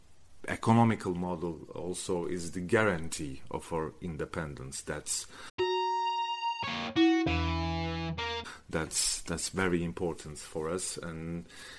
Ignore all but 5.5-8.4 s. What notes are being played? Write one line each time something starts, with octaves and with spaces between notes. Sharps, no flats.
F#4 A#5
A#3 C#5
E4 F#4
E2 E3
A#3